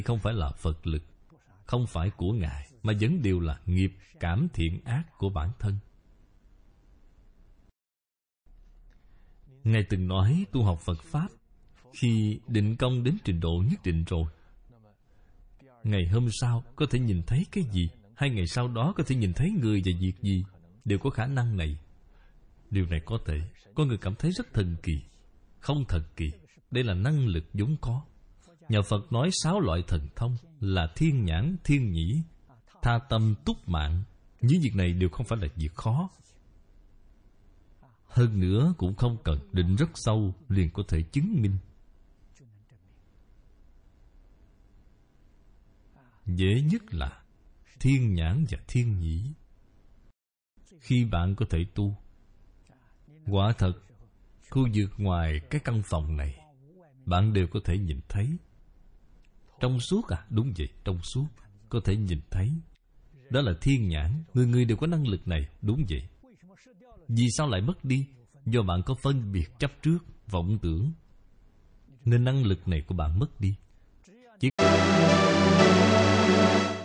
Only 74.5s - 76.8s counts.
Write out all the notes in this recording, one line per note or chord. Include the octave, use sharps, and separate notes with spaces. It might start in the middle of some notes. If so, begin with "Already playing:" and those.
F#2 E3 G3 E5
D5
G2 F#3 A3 E5